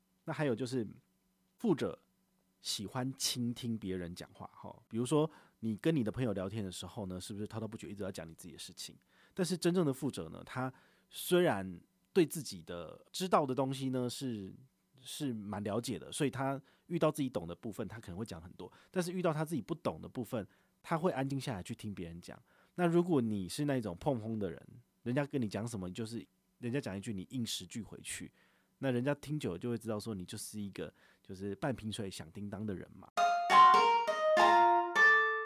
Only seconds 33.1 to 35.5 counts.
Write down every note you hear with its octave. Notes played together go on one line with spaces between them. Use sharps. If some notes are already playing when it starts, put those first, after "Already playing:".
F5 D#6
F#4 F5 G#5 C6
A#4
D#5
F4 F5 A5 A#5
A4 D6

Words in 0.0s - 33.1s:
那还有就是，富者喜欢倾听别人讲话。哈，比如说你跟你的朋友聊天的时候呢，是不是滔滔不绝一直要讲你自己的事情？但是真正的负责呢，他虽然对自己的知道的东西呢是。是蛮了解的，所以他遇到自己懂的部分，他可能会讲很多；但是遇到他自己不懂的部分，他会安静下来去听别人讲。那如果你是那种碰碰的人，人家跟你讲什么，就是人家讲一句，你应十句回去，那人家听久了就会知道说你就是一个就是半瓶水响叮当的人嘛。